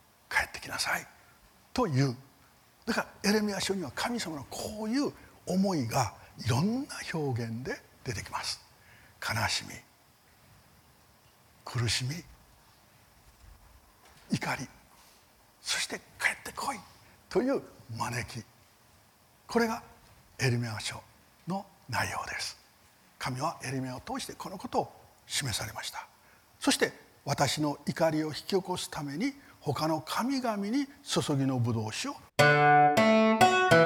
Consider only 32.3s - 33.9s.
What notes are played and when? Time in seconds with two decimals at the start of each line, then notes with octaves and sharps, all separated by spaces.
32.39 D3
32.97 A3
33.41 F#4
33.71 E3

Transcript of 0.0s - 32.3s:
帰ってきなさい。という。だからエレミア書には神様のこういう思いがいろんな表現で出てきます。悲しみ苦しみ怒り。そして帰ってこい。という招き。これがエレミア書の内容です。神はエレミアを通してこのことを示されました。そして私の怒りを引き起こすために他の神々に注ぎのブドウ酒を